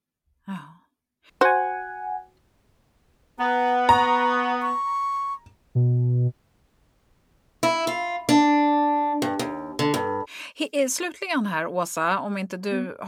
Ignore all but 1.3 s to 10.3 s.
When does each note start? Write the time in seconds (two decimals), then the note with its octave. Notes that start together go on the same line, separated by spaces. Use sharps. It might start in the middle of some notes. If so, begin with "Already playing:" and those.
1.41 F#4 C5 F#5 G#5
3.39 B3 A#5
3.89 A#5 C#6
4.62 C#6
5.75 B2
7.63 E4
7.87 F4
8.29 D4
9.22 G2
9.39 D#2
9.79 D3
9.94 G2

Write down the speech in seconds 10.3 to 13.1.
Eh, slutligen här Åsa, om inte du mm.